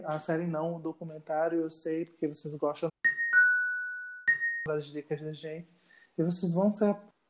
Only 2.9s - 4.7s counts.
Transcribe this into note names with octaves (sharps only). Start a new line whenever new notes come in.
A#6
F#6
A#6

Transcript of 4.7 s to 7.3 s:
das dicas da gente, e vocês vão se,